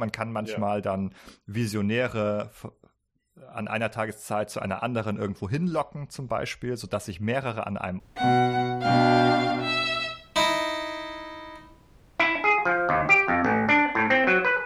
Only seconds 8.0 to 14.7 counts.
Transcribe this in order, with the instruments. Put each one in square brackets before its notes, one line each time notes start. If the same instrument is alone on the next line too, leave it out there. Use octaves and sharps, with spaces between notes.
[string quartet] B2 F#5
B2 D4 F5 G5
E5
[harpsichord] D#4 E4
[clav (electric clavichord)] E4
G#4
F3
D#2
G4
F2
A1
D4
A2
C4
F#3
B4